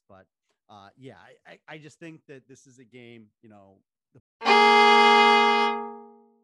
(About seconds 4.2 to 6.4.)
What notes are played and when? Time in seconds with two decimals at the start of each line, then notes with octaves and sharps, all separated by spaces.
4.43 A#3 G#4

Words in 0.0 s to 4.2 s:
But uh, yeah, I, I, I just think that this is a game, you know, the